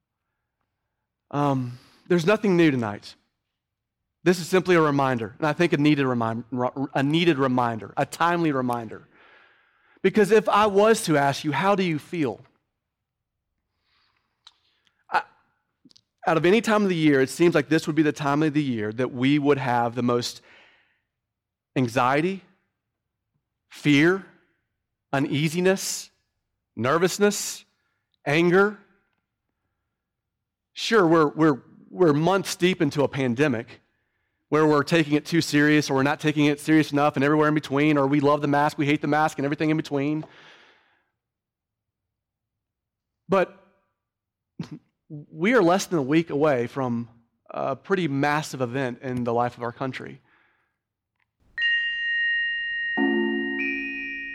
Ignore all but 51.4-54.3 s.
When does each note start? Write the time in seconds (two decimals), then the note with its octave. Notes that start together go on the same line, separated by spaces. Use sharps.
51.58 A#6 F7
52.97 A3 C#4 F4
53.59 D7 D#7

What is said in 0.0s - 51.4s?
Um, there's nothing new tonight. This is simply a reminder, and I think a needed, remind, a needed reminder, a timely reminder. Because if I was to ask you, how do you feel? Out of any time of the year, it seems like this would be the time of the year that we would have the most anxiety, fear, uneasiness, nervousness, anger. Sure, we're, we're, we're months deep into a pandemic where we're taking it too serious or we're not taking it serious enough and everywhere in between, or we love the mask, we hate the mask, and everything in between. But we are less than a week away from a pretty massive event in the life of our country.